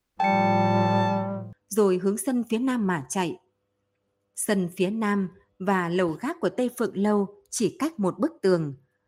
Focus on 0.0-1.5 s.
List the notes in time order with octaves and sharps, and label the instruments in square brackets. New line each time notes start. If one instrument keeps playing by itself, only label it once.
[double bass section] A2 F3 [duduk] G3 [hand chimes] G5 C#7 [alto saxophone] A5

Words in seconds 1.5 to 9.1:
rồi hướng sân phía nam mà chạy. Sân phía nam và lầu gác của Tây Phượng Lâu chỉ cách một bức tường.